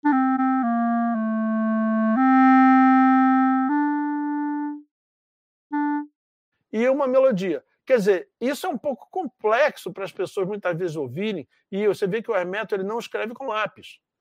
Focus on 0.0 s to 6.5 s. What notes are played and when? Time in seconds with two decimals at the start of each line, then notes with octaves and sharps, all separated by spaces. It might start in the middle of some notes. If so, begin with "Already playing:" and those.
0.05 D4
0.12 C4
0.38 C4
0.63 A#3
1.15 A3
2.17 C4
3.69 D4
5.73 D4